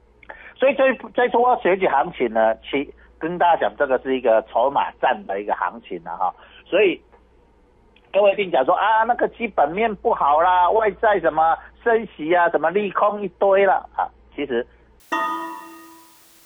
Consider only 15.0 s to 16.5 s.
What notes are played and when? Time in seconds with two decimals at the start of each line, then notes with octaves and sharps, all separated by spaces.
15.12 E4 E5 B5 C#6 D#6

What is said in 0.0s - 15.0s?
所以这这波选举行情呢，其跟大家讲，这个是一个筹码战的一个行情了哈。所以各位一定讲说啊，那个基本面不好啦，外在什么升息啊，什么利空一堆了啊，其实